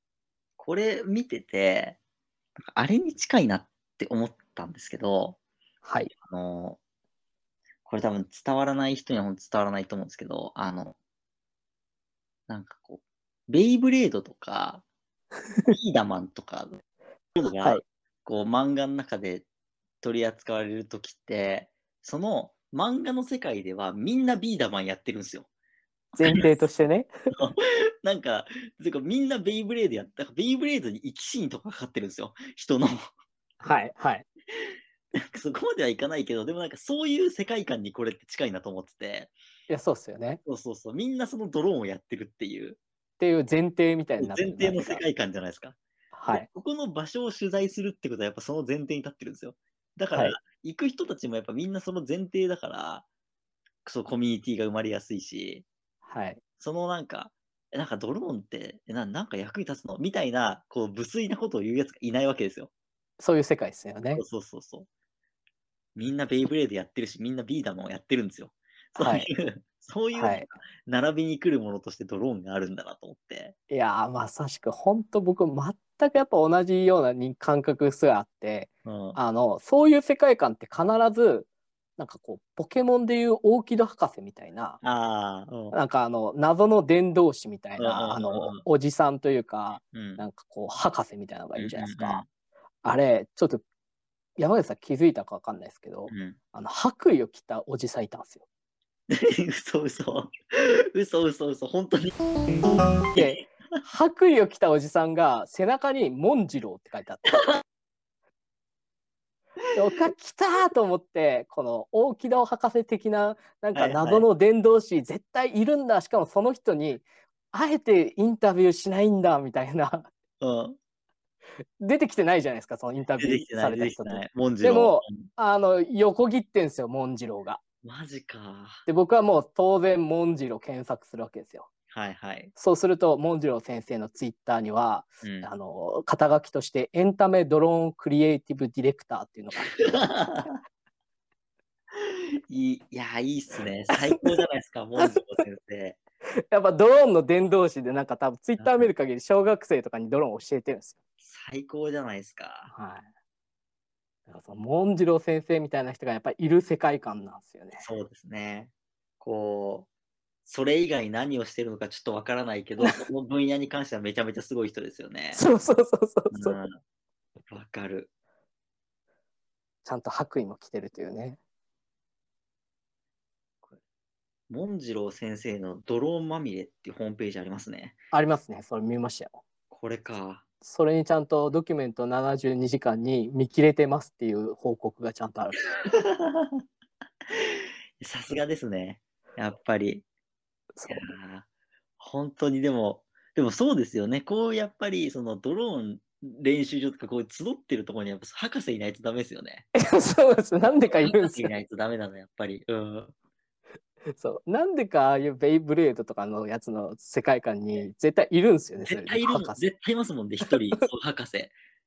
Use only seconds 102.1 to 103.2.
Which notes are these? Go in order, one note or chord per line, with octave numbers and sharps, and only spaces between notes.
E4
B1 D4
D3 E3
G3 G#3 E4 F#4 G#4
E2 F#3 F#4 C#5 D#6
G4 C6